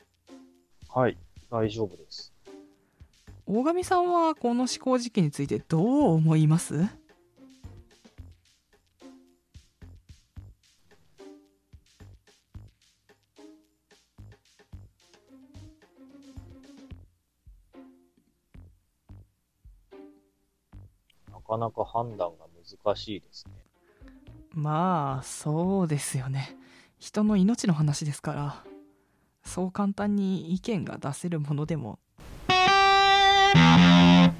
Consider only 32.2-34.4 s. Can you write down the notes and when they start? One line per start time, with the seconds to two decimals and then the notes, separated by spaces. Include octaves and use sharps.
32.50 F#4
32.68 G4
33.55 E2
33.77 F2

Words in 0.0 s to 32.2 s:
はい、大丈夫です。大神さんはこの思考実験についてどう思います？かなか判断が難しいですね。まあそうですよね。人の命の話ですからそう簡単に意見が出せるものでも